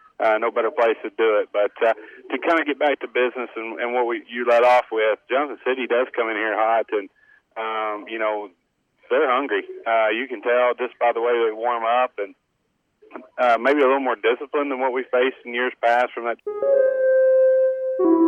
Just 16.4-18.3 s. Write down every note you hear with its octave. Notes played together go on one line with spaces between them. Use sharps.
G#4
C#5
C5
F#4
E4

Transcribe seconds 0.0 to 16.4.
Uh, no better place to do it. But uh, to kind of get back to business and, and what we you let off with, Johnson City does come in here hot, and um, you know they're hungry. Uh, you can tell just by the way they warm up, and uh, maybe a little more discipline than what we faced in years past from that